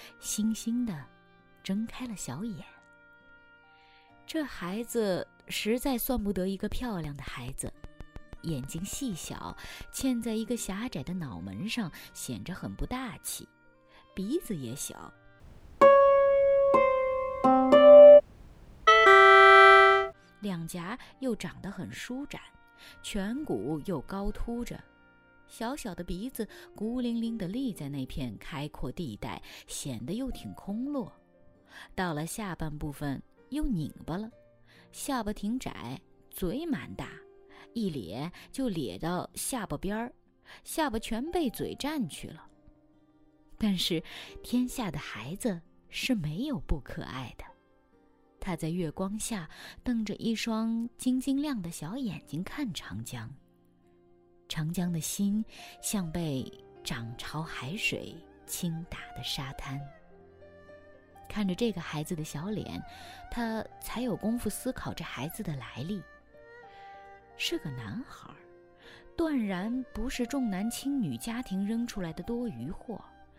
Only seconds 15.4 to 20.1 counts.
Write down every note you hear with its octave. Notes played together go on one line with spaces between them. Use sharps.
C#5
C5
C4
D5
A4 E5
G4